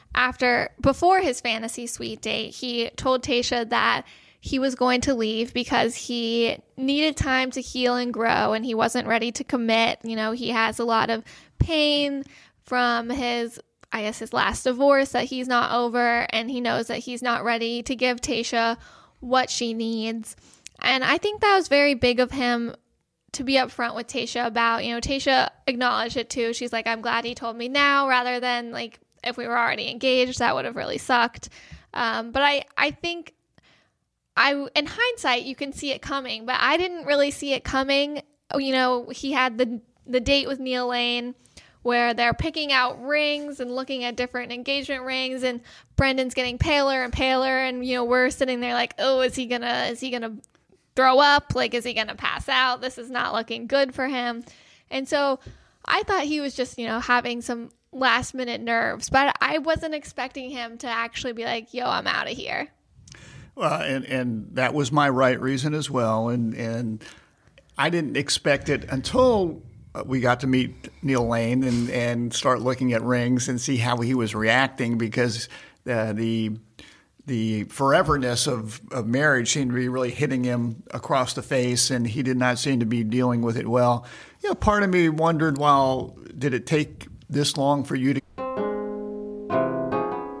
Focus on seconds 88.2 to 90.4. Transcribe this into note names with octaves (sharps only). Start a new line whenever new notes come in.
C4
G#3 D4
C3 E3 B3 F4
F3 C#4 D#4 G#4
B3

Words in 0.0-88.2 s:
after before his fantasy suite date, he told Tasha that he was going to leave because he needed time to heal and grow and he wasn't ready to commit. You know, he has a lot of pain from his I guess his last divorce that he's not over and he knows that he's not ready to give Tasha what she needs. And I think that was very big of him to be upfront with Tasha about, you know, Tasha acknowledged it too. She's like, I'm glad he told me now rather than like if we were already engaged, that would have really sucked. Um, but I, I think I, in hindsight, you can see it coming, but I didn't really see it coming. You know, he had the, the date with Neil Lane where they're picking out rings and looking at different engagement rings and Brendan's getting paler and paler and you know we're sitting there like oh is he gonna is he gonna throw up like is he gonna pass out? This is not looking good for him. And so I thought he was just you know having some last minute nerves but I wasn't expecting him to actually be like yo I'm out of here. Well and and that was my right reason as well. And and I didn't expect it until uh, we got to meet Neil Lane and, and start looking at rings and see how he was reacting because uh, the the foreverness of, of marriage seemed to be really hitting him across the face, and he did not seem to be dealing with it well. You know, part of me wondered, well, did it take this long for you to